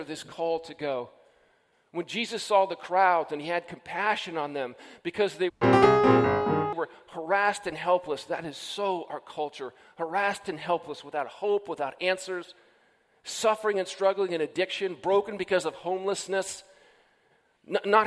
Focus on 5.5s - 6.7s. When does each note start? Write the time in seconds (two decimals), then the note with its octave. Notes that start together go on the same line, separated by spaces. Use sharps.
5.61 A#2 G3 C4
5.73 G4
5.82 C2 G#4
6.03 A#2 G3 C4
6.24 G1
6.46 G2 D#3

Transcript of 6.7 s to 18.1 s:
were harassed and helpless, that is so our culture. Harassed and helpless, without hope, without answers, suffering and struggling in addiction, broken because of homelessness not